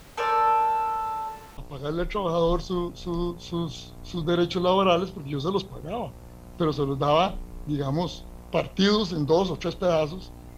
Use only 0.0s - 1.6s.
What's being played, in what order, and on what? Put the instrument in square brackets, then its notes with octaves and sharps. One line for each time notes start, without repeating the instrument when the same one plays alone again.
[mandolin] A4 A#4 C5 D5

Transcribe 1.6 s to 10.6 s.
a pagarle al trabajador su, su, sus, sus derechos laborales porque yo se los pagaba, pero se los daba, digamos, partidos en dos o tres pedazos,